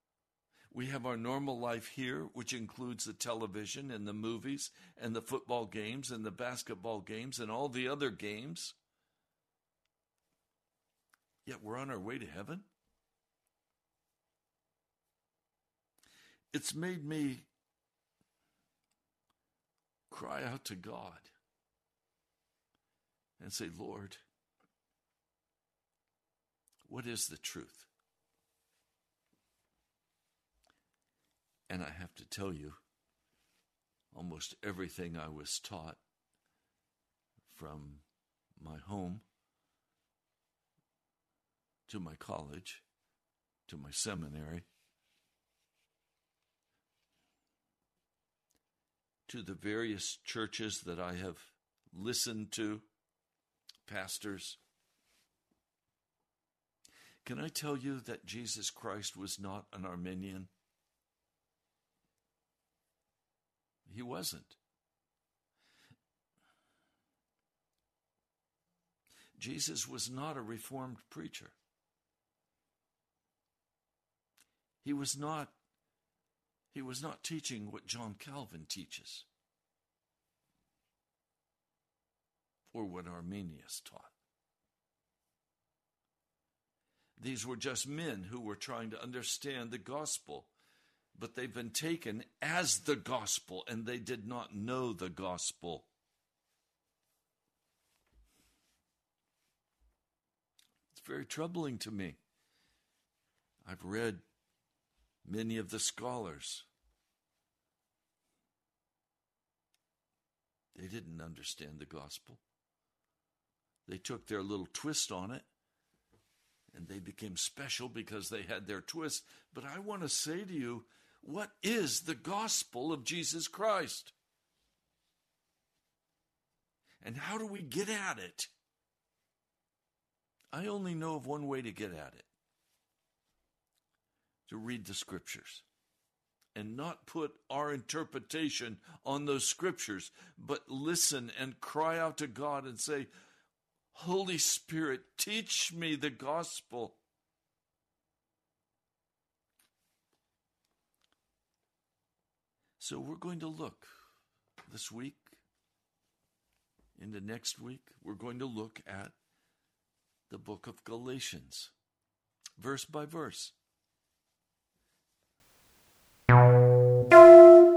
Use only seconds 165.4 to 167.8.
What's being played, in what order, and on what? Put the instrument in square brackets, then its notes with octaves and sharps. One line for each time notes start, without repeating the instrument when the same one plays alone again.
[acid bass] B2
[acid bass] F4 [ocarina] E5